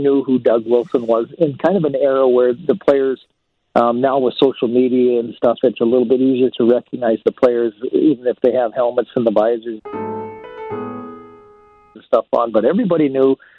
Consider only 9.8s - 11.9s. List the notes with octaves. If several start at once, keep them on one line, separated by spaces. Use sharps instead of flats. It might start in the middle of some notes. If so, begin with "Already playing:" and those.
G#4
G#2 F#3 A3 A4
B4
A4
A2 G#3 B3 G#4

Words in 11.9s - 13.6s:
and stuff on. But everybody knew